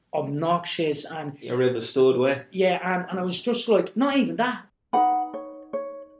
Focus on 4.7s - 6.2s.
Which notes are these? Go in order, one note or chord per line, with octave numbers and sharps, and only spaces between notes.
D#4 F#4 B4 F#5 B5
C#5
C#5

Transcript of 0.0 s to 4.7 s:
obnoxious and You're real stowed away. yeah, and, and I was just like, not even that.